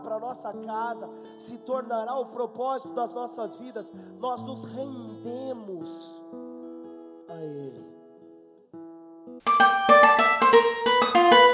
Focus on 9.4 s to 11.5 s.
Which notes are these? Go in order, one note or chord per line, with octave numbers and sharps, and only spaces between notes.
D6
G5
D5
A5
E5
C5
A#4
B4
D#6
F4
B4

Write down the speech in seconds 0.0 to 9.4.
para nossa casa se tornará o propósito das nossas vidas. Nós nos rendemos a Ele.